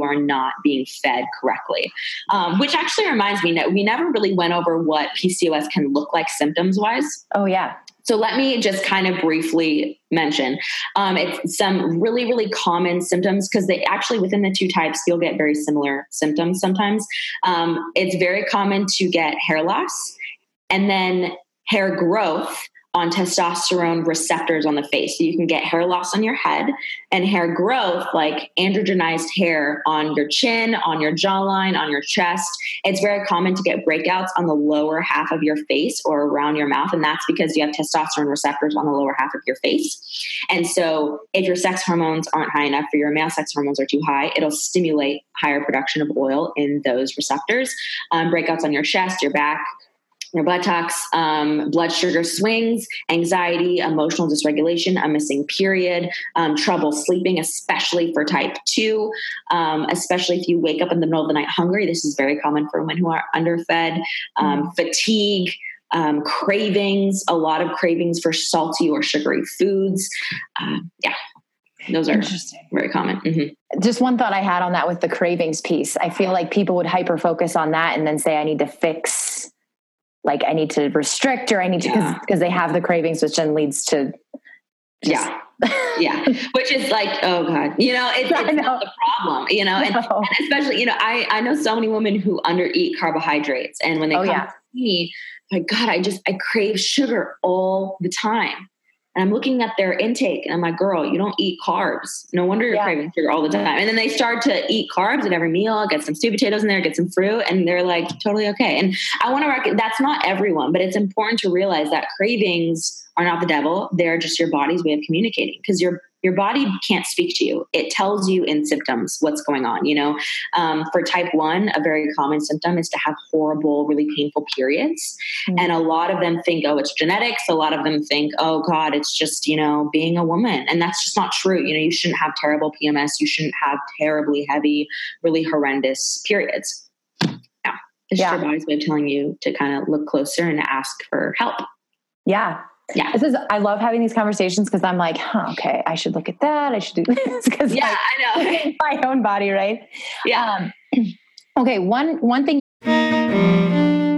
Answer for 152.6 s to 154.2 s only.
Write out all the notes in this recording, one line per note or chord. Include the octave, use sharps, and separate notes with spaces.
A#3 D#4
F3 G3
D4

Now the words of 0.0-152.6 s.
are not being fed correctly. Um, which actually reminds me that we never really went over what PCOS can look like symptoms wise. Oh yeah. So let me just kind of briefly mention um, it's some really really common symptoms because they actually within the two types you'll get very similar symptoms sometimes. Um, it's very common to get hair loss and then hair growth on testosterone receptors on the face. So you can get hair loss on your head and hair growth, like androgenized hair on your chin, on your jawline, on your chest. It's very common to get breakouts on the lower half of your face or around your mouth. And that's because you have testosterone receptors on the lower half of your face. And so if your sex hormones aren't high enough or your male sex hormones are too high, it'll stimulate higher production of oil in those receptors. Um, breakouts on your chest, your back, your buttocks, um, blood sugar swings, anxiety, emotional dysregulation, a missing period, um, trouble sleeping, especially for type 2, um, especially if you wake up in the middle of the night hungry. This is very common for women who are underfed, um, mm-hmm. fatigue. Um, cravings, a lot of cravings for salty or sugary foods. Uh, yeah, those are very common. Mm-hmm. Just one thought I had on that with the cravings piece. I feel like people would hyper focus on that and then say, I need to fix like I need to restrict or I need to because yeah. they have the cravings, which then leads to just, yeah. yeah. Which is like, oh God, you know, it's, it's know. not the problem, you know, and, no. and, especially, you know, I, I know so many women who undereat carbohydrates and when they oh, come yeah. to me, my God, I just, I crave sugar all the time. And I'm looking at their intake and I'm like, girl, you don't eat carbs. No wonder you're yeah. craving sugar all the time. And then they start to eat carbs at every meal, get some sweet potatoes in there, get some fruit, and they're like totally okay. And I want to reckon that's not everyone, but it's important to realize that cravings are not the devil. They're just your body's way of communicating because your your body can't speak to you. It tells you in symptoms what's going on. You know, um, for type one, a very common symptom is to have horrible, really painful periods, mm-hmm. and a lot of them think, oh, it's genetics. A lot of them think, oh God, it's just you know being a woman, and that's just not true. You know, you shouldn't have terrible PMS. You shouldn't have terribly heavy, really horrendous periods. Yeah, it's yeah. your body's way of telling you to kind of look closer and ask for help. Yeah, yeah. This is i love having these conversations because i'm like huh, okay i should look at that i should do this. Because yeah like, i know. my own body right? Yeah. Um, okay one one thing